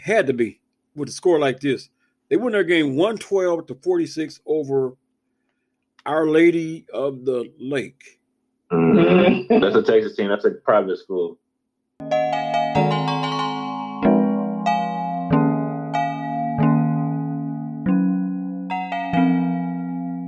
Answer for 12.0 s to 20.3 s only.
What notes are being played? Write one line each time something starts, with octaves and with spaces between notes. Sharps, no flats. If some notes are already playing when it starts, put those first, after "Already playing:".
Already playing: D#3 A#3 C#4 D#5
D#5 F#5
F5 G#5
F5 G#5
D#3 G#3 C4 F#5 A#5
G#5 C6
A#5 C#6
G#5 C6
C#6
G#5 C6
F3 G#3 C4
F5 G#5
D#3 A#3 C#4
F5 G#5
D#3 A#3 C#4
F#3 C#4
F#5 A#5
F5 G#5
F3 C4 F5 G#5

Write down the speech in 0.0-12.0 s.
Had to be with a score like this. They won their game 112 to 46 over Our Lady of the Lake. Mhm. That's a Texas team. That's a private school.